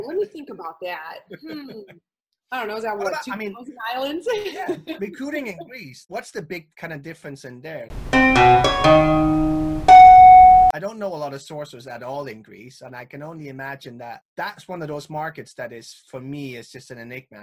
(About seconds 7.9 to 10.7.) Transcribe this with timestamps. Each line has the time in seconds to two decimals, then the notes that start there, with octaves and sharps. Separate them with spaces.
8.13 C4
8.36 B2
8.64 C#5
8.84 D#3
9.88 F#5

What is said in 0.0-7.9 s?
Let me think about that. Hmm. I don't know. Is that what? Two I mean, islands. yeah, recruiting in Greece. What's the big kind of difference in there?